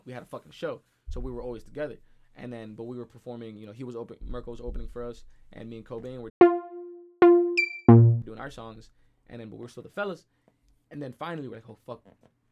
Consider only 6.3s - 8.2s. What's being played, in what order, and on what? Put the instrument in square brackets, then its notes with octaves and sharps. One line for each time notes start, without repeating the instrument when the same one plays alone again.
[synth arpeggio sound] F4
F4
D7
A#2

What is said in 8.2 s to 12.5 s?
doing our songs. And then, but we're still the fellas. And then finally, we're like, oh fuck.